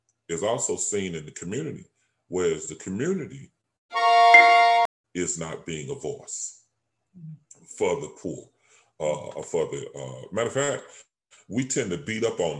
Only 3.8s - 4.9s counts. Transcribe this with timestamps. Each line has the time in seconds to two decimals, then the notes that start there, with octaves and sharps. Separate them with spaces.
3.95 A#4 F5 A#5 C#6
4.34 C7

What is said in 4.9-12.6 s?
is not being a voice for the poor uh, for the uh, matter of fact, we tend to beat up on